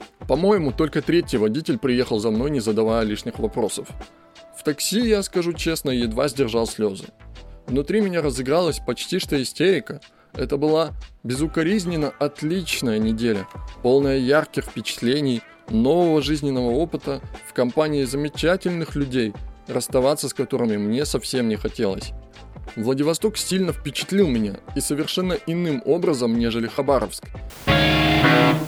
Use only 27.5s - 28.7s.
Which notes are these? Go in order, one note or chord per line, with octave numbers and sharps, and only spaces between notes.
C#2 G#2 D#3 C#5 F5
C#2 B2 D#3 E3 C#4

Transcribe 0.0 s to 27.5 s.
По-моему, только третий водитель приехал за мной, не задавая лишних вопросов. Такси, я скажу честно, едва сдержал слезы. Внутри меня разыгралась почти что истерика– это была безукоризненно отличная неделя, полная ярких впечатлений, нового жизненного опыта в компании замечательных людей, расставаться с которыми мне совсем не хотелось. Владивосток сильно впечатлил меня и совершенно иным образом, нежели Хабаровск–